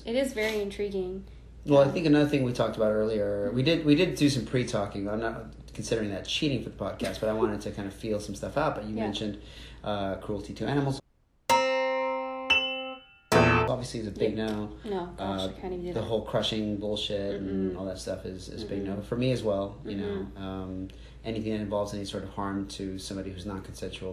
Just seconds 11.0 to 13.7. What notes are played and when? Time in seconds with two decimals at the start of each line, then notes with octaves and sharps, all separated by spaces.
11.50 C4 A#5
12.50 E7 F#7
13.32 A#1 E2 A4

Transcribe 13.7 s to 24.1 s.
Obviously, is a big no. No, gosh, Uh, I can't even do the that. whole crushing bullshit and Mm-mm. all that stuff is, is a big no for me as well. You Mm-mm. know, um, anything that involves any sort of harm to somebody who's not consensual.